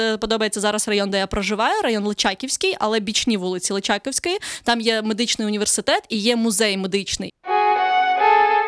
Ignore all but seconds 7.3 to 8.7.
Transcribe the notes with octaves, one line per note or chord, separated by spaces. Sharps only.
F#4 G#4
F#5
G#4 A4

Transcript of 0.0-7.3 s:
подобається зараз район, де я проживаю, район Личаківський, але бічні вулиці Личаківської. Там є медичний університет і є музей медичний.